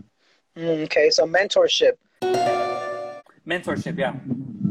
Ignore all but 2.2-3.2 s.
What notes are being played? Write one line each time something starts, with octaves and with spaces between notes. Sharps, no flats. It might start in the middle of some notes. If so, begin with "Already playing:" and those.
F#4
F5
D5